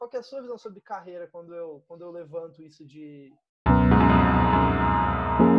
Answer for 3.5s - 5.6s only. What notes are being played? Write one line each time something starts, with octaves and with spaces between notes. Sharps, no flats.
C#2 F#2 B2 F#3 B3
G#2
F#2
F2
F#2
F3 A#3 C#4 G#4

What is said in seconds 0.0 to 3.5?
qual que é a sua visão sobre carreira quando eu, quando eu levanto isso de